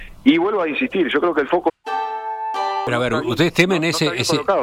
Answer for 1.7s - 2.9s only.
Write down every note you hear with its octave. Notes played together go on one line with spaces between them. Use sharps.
A4 E5 G5 A5 D6
G4 D5 B5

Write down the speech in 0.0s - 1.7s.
y vuelvo a insistir, yo creo que el foco...